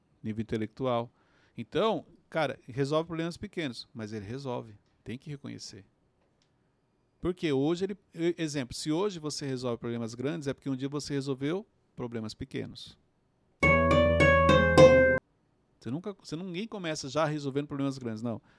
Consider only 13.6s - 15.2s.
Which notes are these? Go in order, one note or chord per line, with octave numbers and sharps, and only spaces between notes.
E2 C#5
D5
E3
C#5
G#3 C5
C5
C3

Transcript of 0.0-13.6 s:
Nível intelectual. Então, cara, resolve problemas pequenos, mas ele resolve. Tem que reconhecer. Porque hoje ele. Exemplo, se hoje você resolve problemas grandes, é porque um dia você resolveu problemas pequenos.